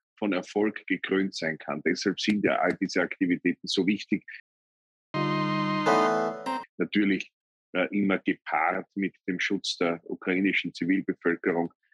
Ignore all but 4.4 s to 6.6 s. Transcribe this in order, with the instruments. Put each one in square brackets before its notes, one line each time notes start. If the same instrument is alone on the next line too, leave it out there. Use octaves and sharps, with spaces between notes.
[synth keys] D3 G3 F4 [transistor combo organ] D#4 C6
[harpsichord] E3 A3 B3 [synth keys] C#5 D5
[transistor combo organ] C4 [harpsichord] A#5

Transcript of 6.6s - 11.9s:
Natürlich äh, immer gepaart mit dem Schutz der ukrainischen Zivilbevölkerung.